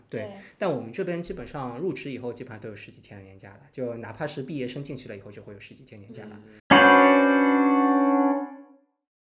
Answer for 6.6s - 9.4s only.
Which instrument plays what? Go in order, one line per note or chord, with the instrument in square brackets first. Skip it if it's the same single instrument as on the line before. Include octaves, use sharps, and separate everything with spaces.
[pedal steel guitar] C#4 D4 F#4 B4 C5